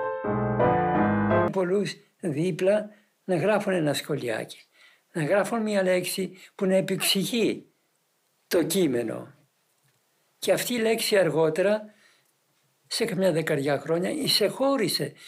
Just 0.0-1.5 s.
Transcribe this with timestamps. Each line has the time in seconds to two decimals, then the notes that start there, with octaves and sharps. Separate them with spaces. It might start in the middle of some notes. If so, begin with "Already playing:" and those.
Already playing: A4 C5
0.24 B1 A2 G#3
0.59 F2 D3 F3 B4 D5
0.95 G#1 G#2 E3
1.30 A2 F3 G#3 C5 E5